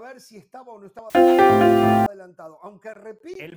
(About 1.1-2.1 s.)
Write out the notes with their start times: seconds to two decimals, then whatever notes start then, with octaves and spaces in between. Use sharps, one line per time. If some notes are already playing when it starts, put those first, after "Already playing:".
1.15 C4 F4
1.39 G4
1.49 A2
1.61 F4
1.83 A2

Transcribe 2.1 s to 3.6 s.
adelantado. Aunque repito. El